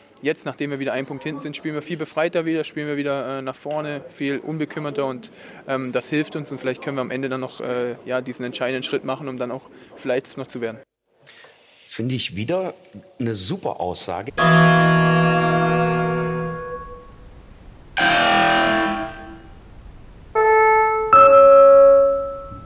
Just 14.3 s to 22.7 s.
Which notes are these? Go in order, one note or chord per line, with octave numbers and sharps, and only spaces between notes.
B2 E3 A#3 B4 D#5 E5 C#6 G#6
E4 F5 G5
A4
C#4 E6